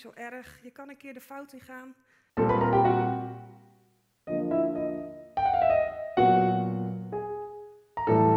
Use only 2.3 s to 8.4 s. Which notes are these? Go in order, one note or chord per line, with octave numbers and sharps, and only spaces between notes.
A#2 G3 C4 A4 A5
B4 B5
A#4 A#5
G4 G5
F#4 F#5
D3 F3 A#3 D#5
E4 E5
D#5
G5
F#5
F5
E5
D#5
A#2 F#3 B3 F#4 F#5
G#4 G#5
A#5
A2 E3 G3 A4 A5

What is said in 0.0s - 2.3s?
zo erg. Je kan een keer de fout ingaan.